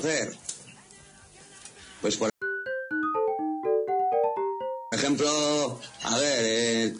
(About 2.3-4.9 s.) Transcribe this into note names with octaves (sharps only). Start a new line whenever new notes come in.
G4 F#6
C5 G6
D#4 F#6
D#6
A4 C5 A5
G5
D#4
F#4 A4 D5
G4 F#5
F#5
A#4 D5 G5
A5
G4 A#5
C5